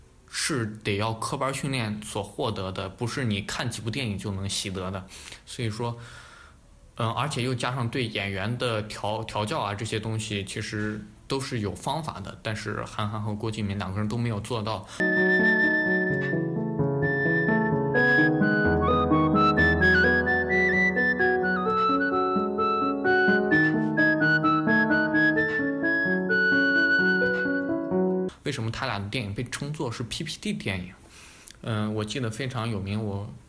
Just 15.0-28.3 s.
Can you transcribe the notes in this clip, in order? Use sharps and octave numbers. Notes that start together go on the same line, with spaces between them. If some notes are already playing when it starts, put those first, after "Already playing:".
Already playing: F#3 A3 D#4 A6
F#3
A3
D#4
F#3
C#3
E3
A3
C#3
C#3 A6
E3
A3
C#3
B3 G#6
D#3
G#3 F#6
E2
C#6
B3 D#6
D#3 C#6
G#3 E6
E2 A6
F#3 G#6
F#6
B3 G#6
F#4 A6
F#3 B6
A6
F#3 B6
B3 A6
F#4 G#6
F#3 F#6
D#6
A4 E6
C#4
F#6
F#4 E6
G#3
A4 E6
C#4
F#4 F#6
G#3
D#3 A6
A3
D#4 G#6
D#3 F#6
D#3 E6
A3 G#6
D#4 F#6
D#3 G#6
A4 A6
C#4
E4 G#6
F#3
A4 F#6
C#4
E4
F#3
B4
C#4
E4
F#3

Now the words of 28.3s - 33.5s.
为什么他俩的电影被称作是 PPT 电影？嗯，我记得非常有名，我